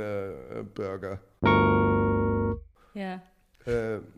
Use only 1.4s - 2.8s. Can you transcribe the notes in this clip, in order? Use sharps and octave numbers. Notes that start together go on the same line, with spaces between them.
G1 D2 A#4 C#6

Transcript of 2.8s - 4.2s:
Ja. Äh,